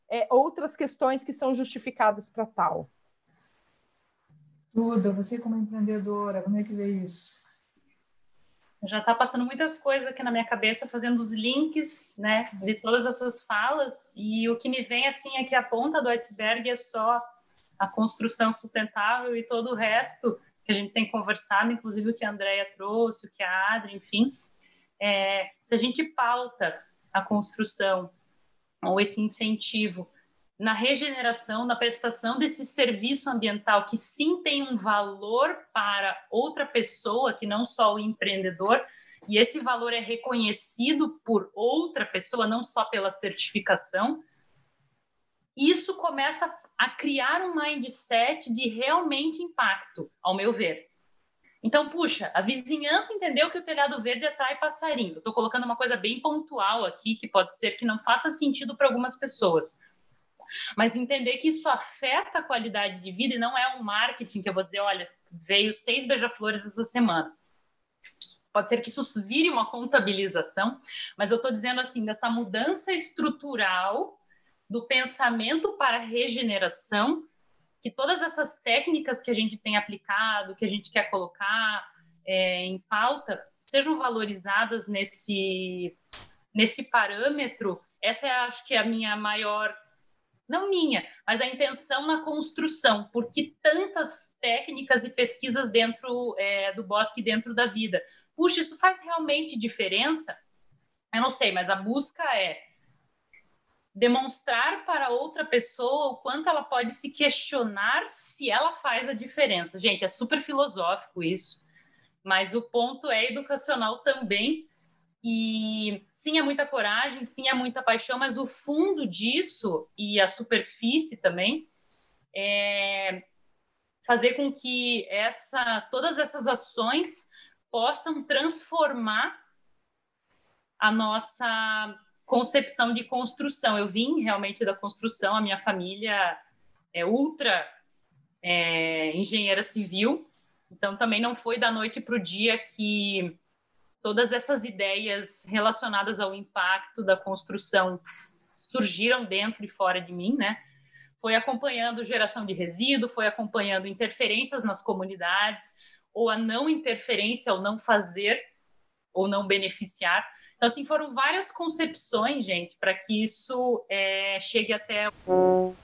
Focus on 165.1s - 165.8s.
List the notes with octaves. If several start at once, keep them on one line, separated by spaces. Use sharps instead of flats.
F#2 D3 F3 F#3